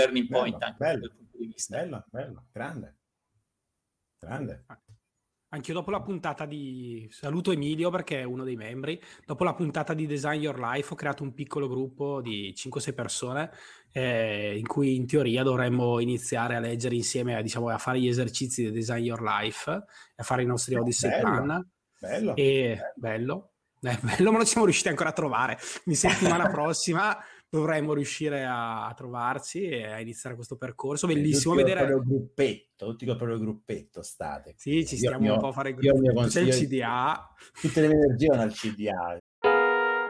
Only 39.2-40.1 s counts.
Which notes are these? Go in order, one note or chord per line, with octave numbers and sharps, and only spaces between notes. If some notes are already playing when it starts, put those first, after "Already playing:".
B3 G#4 A#4 F5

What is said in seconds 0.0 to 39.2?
learning point bello, anche bello, da quel punto di vista. Bello, bello, grande. Grande. Anche dopo la puntata di saluto Emilio perché è uno dei membri. Dopo la puntata di Design Your Life ho creato un piccolo gruppo di 5-6 persone eh, in cui in teoria dovremmo iniziare a leggere insieme, diciamo, a fare gli esercizi di Design Your Life a fare i nostri Odyssey bello, Plan. Bello. E, bello. Eh, bello, ma non siamo riusciti ancora a trovare. In settimana prossima dovremmo riuscire a, a, trovarci e a iniziare questo percorso. Bellissimo tutti vedere. Col gruppetto, tutti col proprio gruppetto state. Sì, ci stiamo io, un po' a fare il gruppo. C'è il CDA. Tutte le energie vanno al CDA.